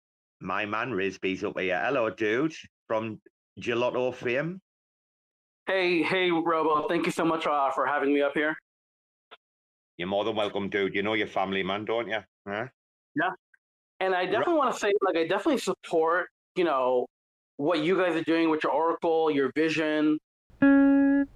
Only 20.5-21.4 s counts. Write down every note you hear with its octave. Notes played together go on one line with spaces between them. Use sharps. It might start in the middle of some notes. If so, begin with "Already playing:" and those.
C#4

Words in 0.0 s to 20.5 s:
my man Rizbe's up here. Hello, dude, from Gelotto fame. Hey, hey, Robo. Thank you so much uh, for having me up here. You're more than welcome, dude. You know your family, man, don't you? Huh? Yeah. And I definitely want to say, like, I definitely support, you know, what you guys are doing with your Oracle, your vision.